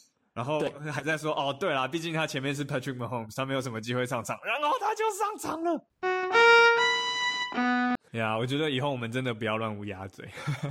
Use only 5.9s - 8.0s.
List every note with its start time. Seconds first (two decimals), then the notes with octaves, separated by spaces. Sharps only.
6.03 F#4
6.32 A#4
6.77 B5
7.54 B3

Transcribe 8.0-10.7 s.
呀，yeah, 我觉得以后我们真的不要乱乌鸦嘴。